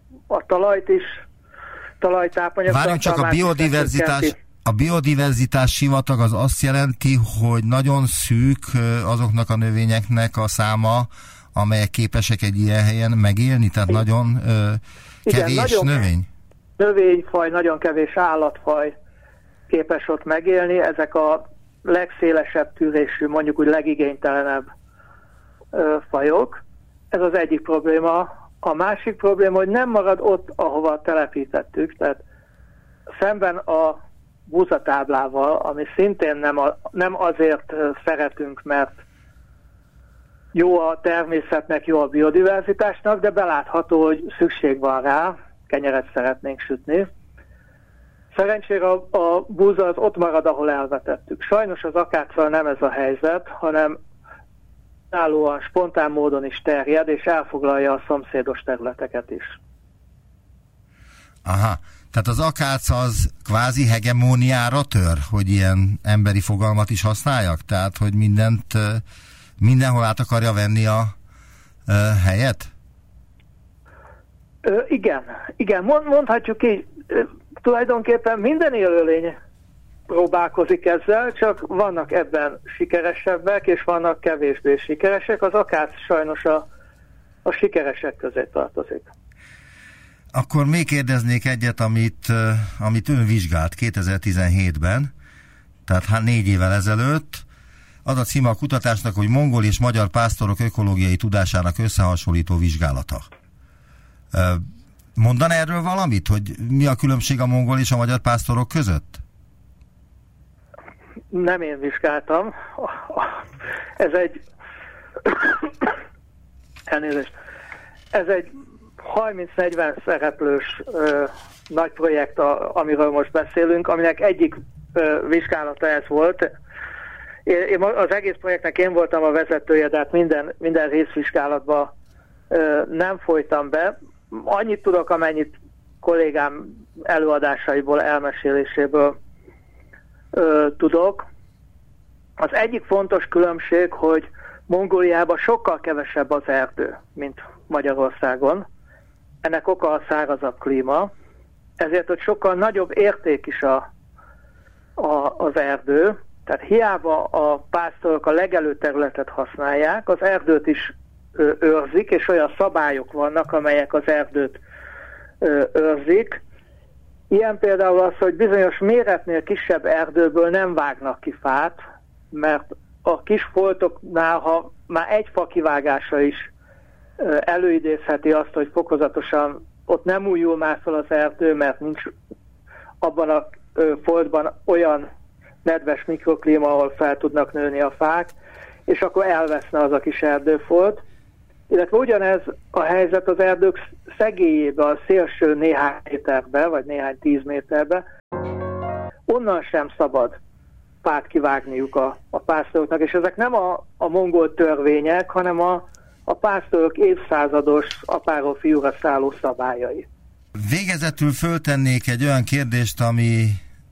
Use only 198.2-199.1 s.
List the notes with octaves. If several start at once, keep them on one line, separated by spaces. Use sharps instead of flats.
F#1 F#2 D#3 F#3 C5
C#5
F5
D#5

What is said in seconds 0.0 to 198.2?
a talajt is, talajtápanyag... Várjunk csak, a biodiverzitás, a biodiverzitás sivatag az azt jelenti, hogy nagyon szűk azoknak a növényeknek a száma, amelyek képesek egy ilyen helyen megélni, tehát Igen. nagyon ö, kevés Igen, nagyon növény? Növényfaj, nagyon kevés állatfaj képes ott megélni, ezek a legszélesebb tűrésű, mondjuk úgy legigénytelenebb ö, fajok. Ez az egyik probléma. A másik probléma, hogy nem marad ott, ahova telepítettük, tehát szemben a búzatáblával, ami szintén nem, a, nem azért szeretünk, mert jó a természetnek, jó a biodiverzitásnak, de belátható, hogy szükség van rá, kenyeret szeretnénk sütni. Szerencsére a, a búza az ott marad, ahol elvetettük. Sajnos az akáccal nem ez a helyzet, hanem állóan, spontán módon is terjed, és elfoglalja a szomszédos területeket is. Aha, tehát az akác az kvázi hegemóniára tör, hogy ilyen emberi fogalmat is használjak? Tehát, hogy mindent, mindenhol át akarja venni a, a helyet? Ö, igen, igen, mond, mondhatjuk így, tulajdonképpen minden élőlény próbálkozik ezzel, csak vannak ebben sikeresebbek, és vannak kevésbé sikeresek. Az akár sajnos a, a sikeresek közé tartozik. Akkor még kérdeznék egyet, amit, amit ön vizsgált 2017-ben, tehát hát négy évvel ezelőtt. Az a címe a kutatásnak, hogy mongol és magyar pásztorok ökológiai tudásának összehasonlító vizsgálata. Mondan erről valamit, hogy mi a különbség a mongol és a magyar pásztorok között? Nem én vizsgáltam. Ez egy... Elnézést. Ez egy 30-40 szereplős ö, nagy projekt, a, amiről most beszélünk, aminek egyik ö, vizsgálata ez volt. Én, én az egész projektnek én voltam a vezetője, de hát minden, minden részvizsgálatba ö, nem folytam be. Annyit tudok, amennyit kollégám előadásaiból, elmeséléséből ö, tudok. Az egyik fontos különbség, hogy Mongóliában sokkal kevesebb az erdő, mint Magyarországon. Ennek oka a szárazabb klíma, ezért hogy sokkal nagyobb érték is a, a, az erdő, tehát hiába a pásztorok a legelő területet használják, az erdőt is őrzik, és olyan szabályok vannak, amelyek az erdőt őrzik. Ilyen például az, hogy bizonyos méretnél kisebb erdőből nem vágnak ki fát, mert a kis foltoknál, ha már egy fa kivágása is előidézheti azt, hogy fokozatosan ott nem újul már fel az erdő, mert nincs abban a foltban olyan nedves mikroklíma, ahol fel tudnak nőni a fák, és akkor elveszne az a kis erdőfolt. Illetve ugyanez a helyzet az erdők szegélyébe, a szélső néhány méterbe, vagy néhány tíz méterbe,